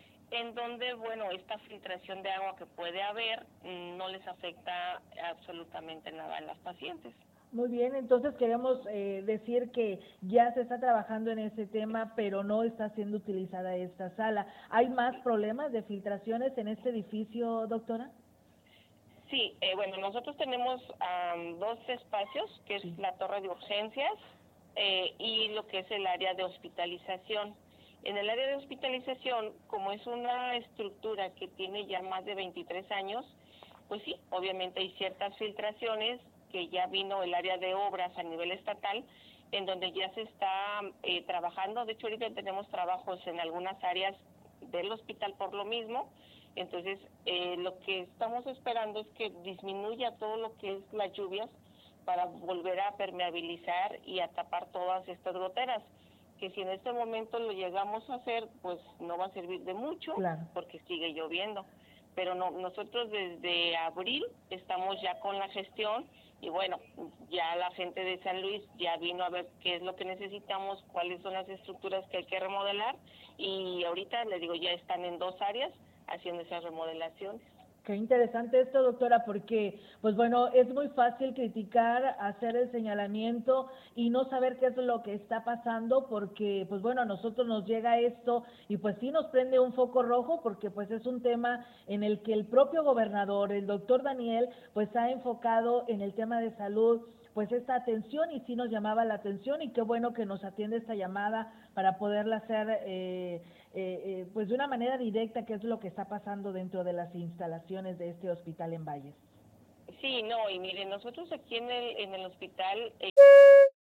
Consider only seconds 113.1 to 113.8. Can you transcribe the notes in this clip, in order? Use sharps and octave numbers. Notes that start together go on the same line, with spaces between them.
C#5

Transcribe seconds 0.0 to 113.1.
en donde, bueno, esta filtración de agua que puede haber no les afecta absolutamente nada a las pacientes. Muy bien, entonces queremos eh, decir que ya se está trabajando en ese tema, pero no está siendo utilizada esta sala. ¿Hay más problemas de filtraciones en este edificio, doctora? Sí, eh, bueno, nosotros tenemos dos espacios, que es la torre de urgencias eh, y lo que es el área de hospitalización. En el área de hospitalización, como es una estructura que tiene ya más de 23 años, pues sí, obviamente hay ciertas filtraciones que ya vino el área de obras a nivel estatal, en donde ya se está eh, trabajando. De hecho, ahorita tenemos trabajos en algunas áreas del hospital por lo mismo. Entonces, eh, lo que estamos esperando es que disminuya todo lo que es las lluvias para volver a permeabilizar y a tapar todas estas goteras que si en este momento lo llegamos a hacer, pues no va a servir de mucho porque sigue lloviendo. Pero no, nosotros desde abril estamos ya con la gestión y bueno, ya la gente de San Luis ya vino a ver qué es lo que necesitamos, cuáles son las estructuras que hay que remodelar y ahorita les digo, ya están en dos áreas haciendo esas remodelaciones. Qué interesante esto, doctora, porque, pues bueno, es muy fácil criticar, hacer el señalamiento y no saber qué es lo que está pasando, porque, pues bueno, a nosotros nos llega esto y pues sí nos prende un foco rojo, porque pues es un tema en el que el propio gobernador, el doctor Daniel, pues ha enfocado en el tema de salud pues esta atención y sí nos llamaba la atención y qué bueno que nos atiende esta llamada para poderla hacer eh, eh, eh, pues de una manera directa qué es lo que está pasando dentro de las instalaciones de este hospital en Valles. Sí, no, y miren, nosotros aquí en el, en el hospital